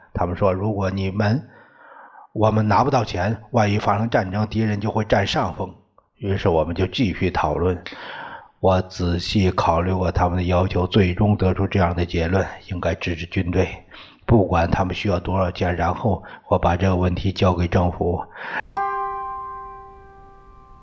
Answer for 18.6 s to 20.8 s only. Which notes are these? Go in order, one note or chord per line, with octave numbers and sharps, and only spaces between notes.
G4 G5 C6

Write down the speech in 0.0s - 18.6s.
他们说：“如果你们我们拿不到钱，万一发生战争，敌人就会占上风。”于是我们就继续讨论。我仔细考虑过他们的要求，最终得出这样的结论：应该支持军队，不管他们需要多少钱。然后我把这个问题交给政府，